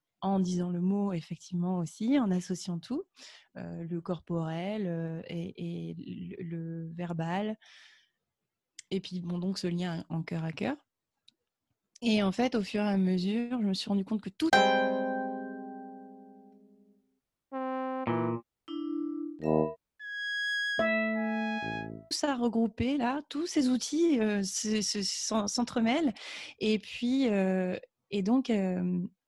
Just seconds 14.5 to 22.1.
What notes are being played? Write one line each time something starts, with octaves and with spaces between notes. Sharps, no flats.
G3 G#3 C4 G5
C4
A#2 E3
D4 E4
D#2 A#4 E5 B5
G#6
A3 E5
G#5
A1